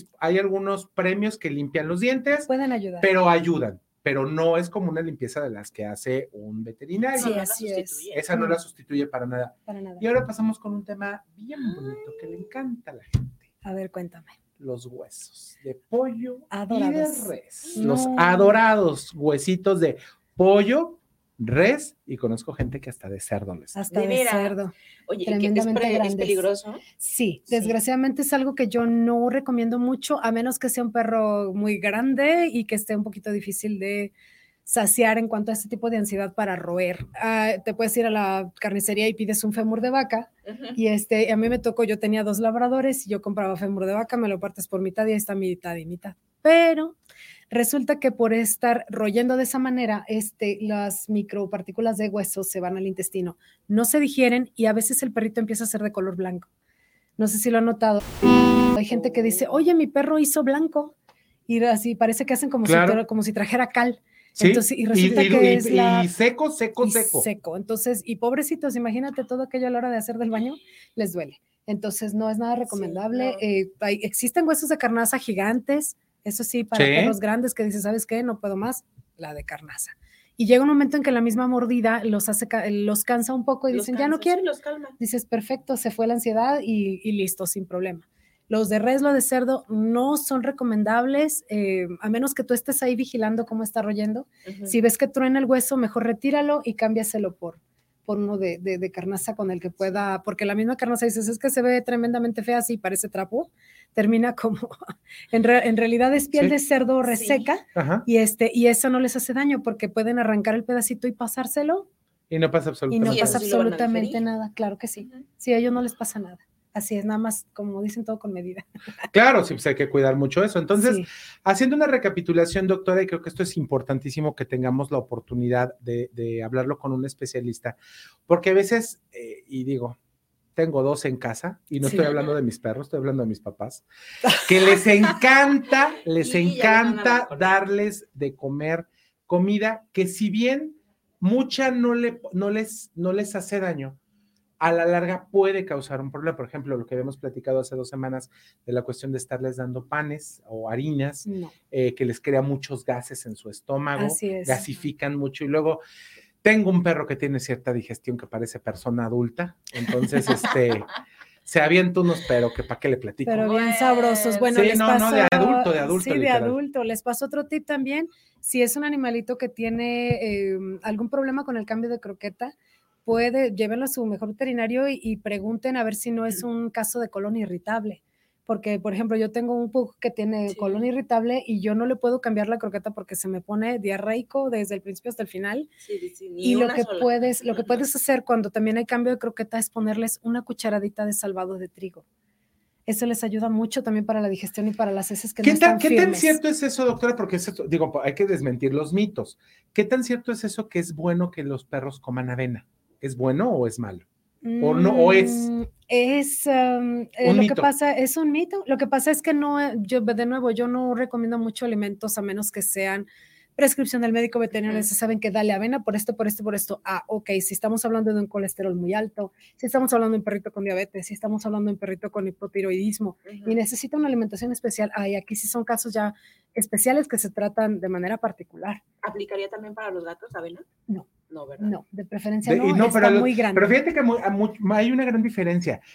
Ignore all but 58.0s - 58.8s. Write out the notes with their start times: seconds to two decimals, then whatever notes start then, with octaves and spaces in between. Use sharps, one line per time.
58.22 A2 E3 G3 B3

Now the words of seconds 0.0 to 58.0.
hay algunos premios que limpian los dientes, Pueden ayudar. pero ayudan. Pero no es como una limpieza de las que hace un veterinario. Sí, no así es. Esa no la sustituye para nada. Para nada. Y ahora pasamos con un tema bien bonito que le encanta a la gente. A ver, cuéntame. Los huesos de pollo y de Adorados. res. Los adorados huesitos de pollo, res y conozco gente que hasta de cerdo les. Hasta De cerdo. Oye, ¿que es, Tremendamente pre- es grandes. peligroso? Sí, Sí. desgraciadamente es algo que yo no recomiendo mucho, a menos que sea un perro muy grande y que esté un poquito difícil de saciar en cuanto a este tipo de ansiedad para roer. Ah, te puedes ir a la carnicería y pides un fémur de vaca y este, a mí me tocó, yo tenía dos labradores y yo compraba fémur de vaca, me lo partes por mitad y ahí está mitad y mitad. Pero resulta que por estar royendo de esa manera, este, las micropartículas de hueso se van al intestino, no se digieren y a veces el perrito empieza a ser de color blanco. No sé si lo han notado.